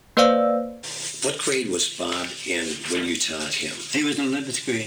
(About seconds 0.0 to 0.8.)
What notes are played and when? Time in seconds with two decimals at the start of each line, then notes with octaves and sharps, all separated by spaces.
0.17 A#3 B4 C5 D5 F5 E6